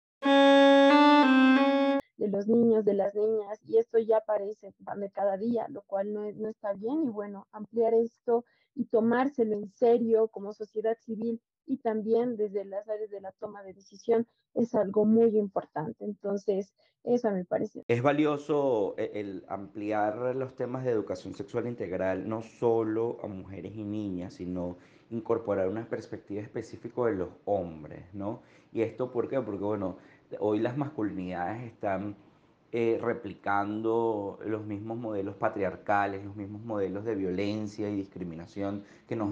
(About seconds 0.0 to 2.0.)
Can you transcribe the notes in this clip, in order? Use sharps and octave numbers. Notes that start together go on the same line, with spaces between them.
C#4
D4
C4
C#4